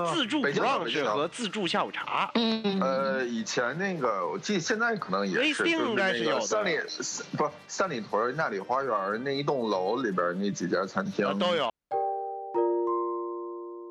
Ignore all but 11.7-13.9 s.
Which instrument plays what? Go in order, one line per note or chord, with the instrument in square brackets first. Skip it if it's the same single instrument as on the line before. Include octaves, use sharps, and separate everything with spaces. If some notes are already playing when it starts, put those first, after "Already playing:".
[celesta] G4 A#4 D5 G5
F4 A#4 D5 A#5
C6